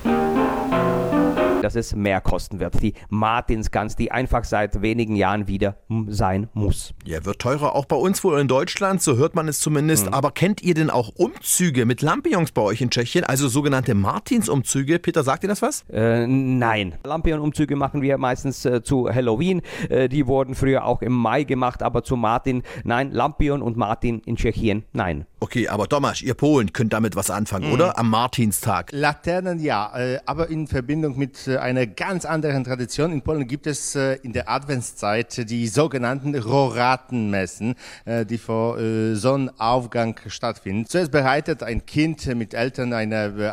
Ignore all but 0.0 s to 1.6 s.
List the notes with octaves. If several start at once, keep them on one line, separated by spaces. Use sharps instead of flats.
A#3 D#4 G4
C4 G#4 A4
B2 F3 E5 C6
B3 D4
C#4 D#4 F4 F#4 C5 D#5